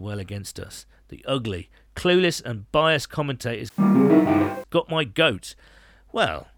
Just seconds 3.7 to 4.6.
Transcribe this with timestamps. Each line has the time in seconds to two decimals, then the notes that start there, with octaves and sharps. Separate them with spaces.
3.78 G3 A#3 F4
3.94 C#3 G3 C4 G#4
4.09 F#3 D#4 E4 A#4 E5
4.24 C#2 G2 D#4 E4 F#4 G5
4.41 C5